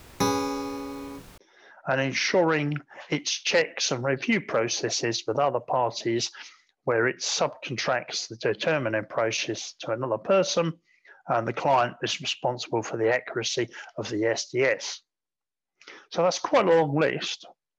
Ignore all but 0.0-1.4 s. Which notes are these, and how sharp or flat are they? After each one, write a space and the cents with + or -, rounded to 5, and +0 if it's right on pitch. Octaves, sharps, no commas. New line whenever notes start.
C#4 +5 G#4 -20 B4 +0